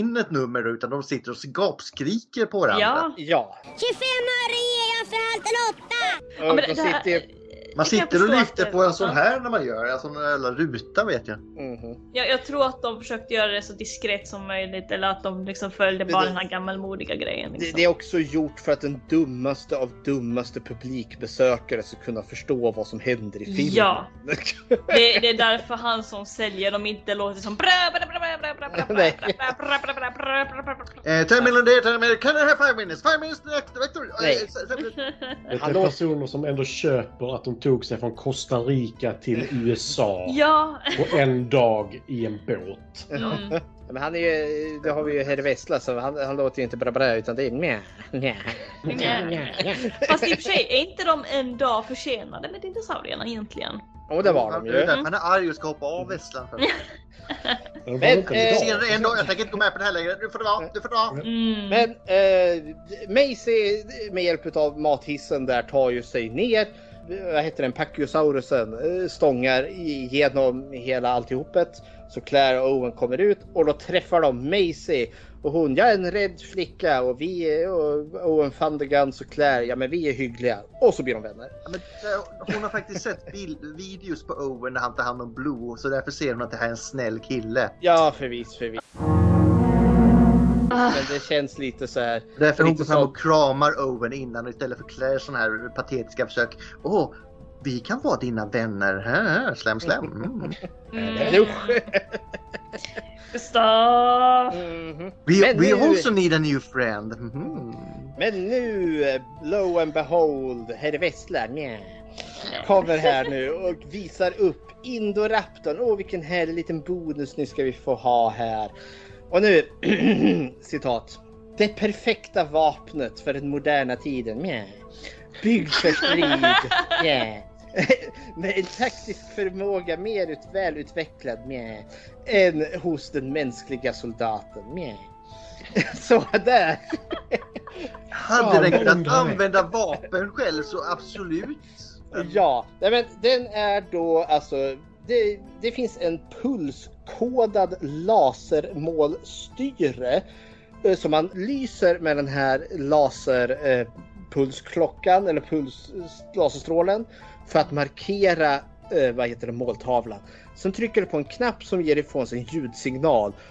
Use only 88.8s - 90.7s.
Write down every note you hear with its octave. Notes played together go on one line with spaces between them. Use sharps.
F2 A2 D#3 F3 C#4
B1 C#3 F3 F#3 A#3 B3